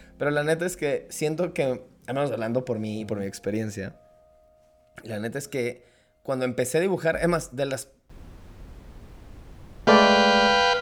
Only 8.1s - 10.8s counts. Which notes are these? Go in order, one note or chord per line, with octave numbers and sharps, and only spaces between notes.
G#3 A3 B4 D5 F5 G5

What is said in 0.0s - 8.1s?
Pero la neta es que siento que, al menos hablando por mí y por mi experiencia, la neta es que cuando empecé a dibujar, es más, de las,